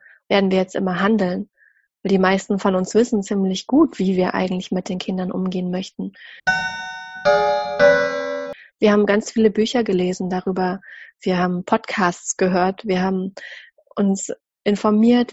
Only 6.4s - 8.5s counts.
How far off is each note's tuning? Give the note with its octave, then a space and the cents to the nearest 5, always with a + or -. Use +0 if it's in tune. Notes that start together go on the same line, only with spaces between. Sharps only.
F#5 +20 A#5 -35
G#4 +0 D5 +0 F5 +40
C4 +40 B4 +0 D5 -30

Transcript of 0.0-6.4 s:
werden wir jetzt immer handeln. Die meisten von uns wissen ziemlich gut, wie wir eigentlich mit den Kindern umgehen möchten.